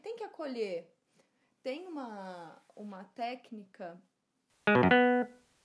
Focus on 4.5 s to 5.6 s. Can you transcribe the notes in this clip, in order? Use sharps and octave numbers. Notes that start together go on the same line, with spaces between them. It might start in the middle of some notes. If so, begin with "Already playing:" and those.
G#3
B2
F#2
B3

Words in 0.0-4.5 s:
tem que acolher. Tem uma, uma técnica